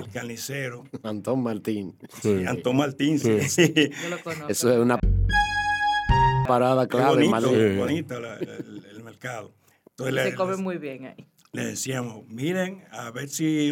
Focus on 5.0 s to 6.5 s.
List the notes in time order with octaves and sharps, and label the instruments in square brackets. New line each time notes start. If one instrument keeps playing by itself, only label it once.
[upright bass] F#1
[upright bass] D4 [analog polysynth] G#5 G#6
[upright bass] C3 [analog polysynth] A#5